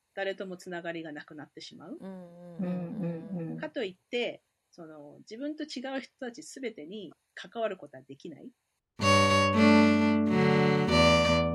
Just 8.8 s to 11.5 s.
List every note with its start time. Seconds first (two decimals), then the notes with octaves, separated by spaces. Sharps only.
9.01 G2 C#5
9.54 A3 D4
10.29 D3 F#3
10.90 E2 D5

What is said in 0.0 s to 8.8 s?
誰ともつながりがなくなってしまう。かといって、その自分と違う人たちすべてに関わることはできない。